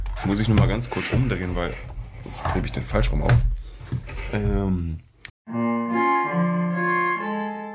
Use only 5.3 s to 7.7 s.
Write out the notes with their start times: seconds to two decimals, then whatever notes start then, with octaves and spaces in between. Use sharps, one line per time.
5.48 A#2
5.90 C#4 F4
6.26 D3 F3
6.72 F4 C#5
7.18 G#3 A4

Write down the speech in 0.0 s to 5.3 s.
Muss ich nur mal ganz kurz umdrehen, weil jetzt klebe ich den falsch rum auf. Ähm,